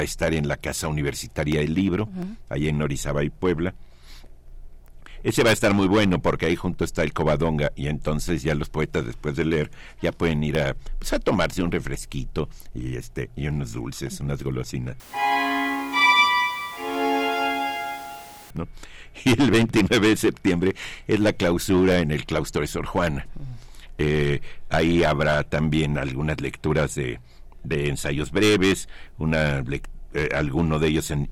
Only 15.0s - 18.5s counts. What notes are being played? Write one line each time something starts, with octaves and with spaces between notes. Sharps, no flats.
C#4 F4 G#4 G#5 B5
B5 D6
C#4 F4 A4 F5 G#5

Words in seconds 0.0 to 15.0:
a estar en la Casa Universitaria del Libro, ahí en Orizaba y Puebla. Ese va a estar muy bueno porque ahí junto está el Covadonga y entonces ya los poetas después de leer ya pueden ir a, pues, a tomarse un refresquito y este y unos dulces, unas golosinas,